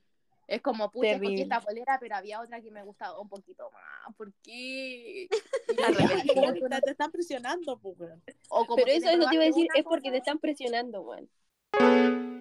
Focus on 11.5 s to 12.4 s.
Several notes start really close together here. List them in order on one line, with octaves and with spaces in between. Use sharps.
G#4 C#5 B3 A4 B4